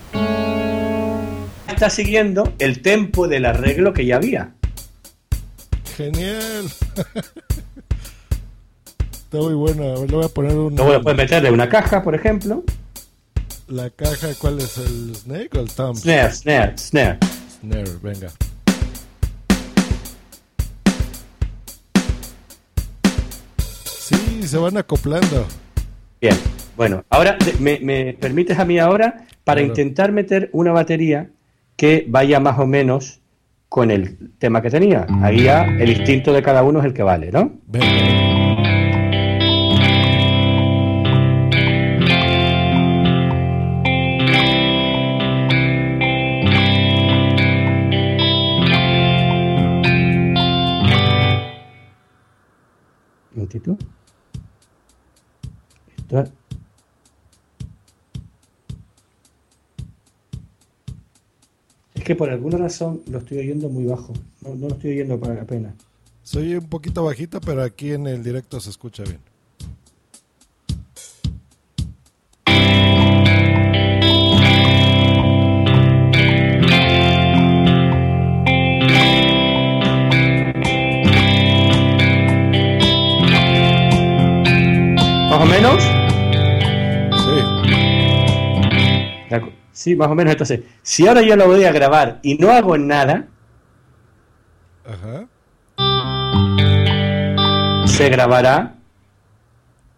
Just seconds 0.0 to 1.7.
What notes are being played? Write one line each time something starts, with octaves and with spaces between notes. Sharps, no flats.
F#2 G#3 A3 C#4